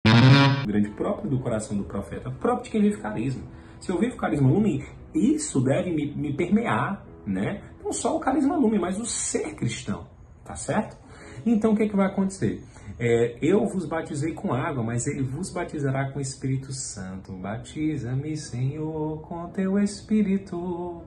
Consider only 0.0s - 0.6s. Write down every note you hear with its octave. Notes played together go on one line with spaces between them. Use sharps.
A2
A#2
C3
C#3